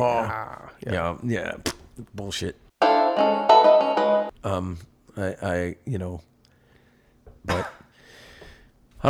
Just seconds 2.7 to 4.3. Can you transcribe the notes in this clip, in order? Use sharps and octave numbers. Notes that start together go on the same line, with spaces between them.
D4 E4 A4 C5 F5
G#3 C#4 A4
F#4 A4 B4 E5
B4 D#5
C#4
G#3 B4 D#5